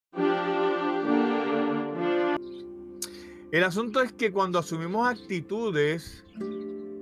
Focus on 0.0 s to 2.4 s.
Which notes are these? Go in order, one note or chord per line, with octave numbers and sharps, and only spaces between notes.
F3 D4 G4
G4
D3 A#3 D4
F3 D4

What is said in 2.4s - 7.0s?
El asunto es que cuando asumimos actitudes,